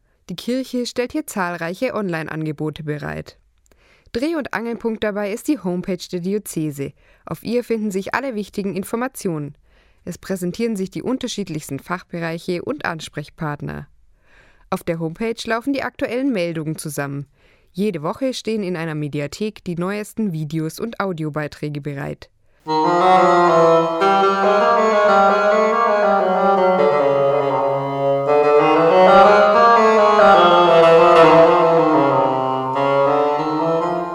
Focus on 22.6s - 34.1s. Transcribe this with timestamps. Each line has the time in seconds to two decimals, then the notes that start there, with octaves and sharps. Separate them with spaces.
22.68 D#3
22.84 F3
23.01 F#3
23.17 F3
23.49 E3
24.01 G3
24.23 G3
24.44 G#3
24.60 A#3
24.76 A3
24.92 G#3
25.08 G3
25.30 G#3
25.51 A3
25.72 A#3
25.87 G#3
26.03 G3
26.20 F#3
26.36 G3
26.57 F#3
26.78 D3
26.91 D3
27.00 C#3
27.31 D3
27.40 C#3
27.50 C3
27.61 C#3
28.27 D3
28.43 D3
28.60 D#3
28.75 E3
28.91 F#3
29.07 G3
29.24 G#3
29.54 A#3
29.76 A3
29.97 G#3
30.20 G3
30.35 F3
30.50 F3
30.66 E3
30.82 E3
30.99 F3
31.15 E3
31.23 D#3
31.31 E3
31.46 F3
31.62 E3
31.78 D#3
31.95 C#3
32.11 C3
32.75 C#3
33.07 D3
33.38 D#3
33.60 E3
33.80 F3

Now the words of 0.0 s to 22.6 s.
Die Kirche stellt hier zahlreiche Online-Angebote bereit. Dreh- und Angelpunkt dabei ist die Homepage der Diözese. Auf ihr finden sich alle wichtigen Informationen. Es präsentieren sich die unterschiedlichsten Fachbereiche und Ansprechpartner. Auf der Homepage laufen die aktuellen Meldungen zusammen. Jede Woche stehen in einer Mediathek die neuesten Videos und Audiobeiträge bereit.